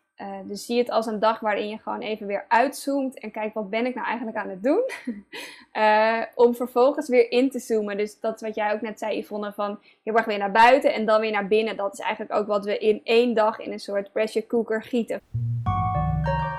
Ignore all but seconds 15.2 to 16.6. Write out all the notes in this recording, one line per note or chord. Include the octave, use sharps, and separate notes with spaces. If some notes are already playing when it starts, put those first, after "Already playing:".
A#2
A1 G2 G#3 F#5 C#6 D6
C2 D#3 F3 D5
C#5 A#5 G6
D6 G6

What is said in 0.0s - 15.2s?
Uh, dus zie het als een dag waarin je gewoon even weer uitzoomt en kijkt wat ben ik nou eigenlijk aan het doen. uh, om vervolgens weer in te zoomen. Dus dat wat jij ook net zei Yvonne, van heel erg weer naar buiten en dan weer naar binnen. Dat is eigenlijk ook wat we in één dag in een soort pressure cooker gieten.